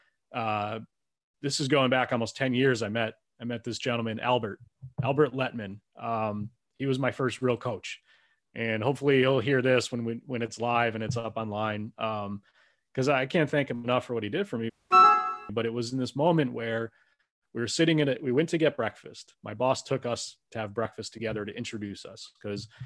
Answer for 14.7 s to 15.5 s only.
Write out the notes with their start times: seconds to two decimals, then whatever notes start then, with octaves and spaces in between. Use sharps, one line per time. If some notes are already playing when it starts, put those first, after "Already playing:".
14.92 F#4 E6
15.02 G#4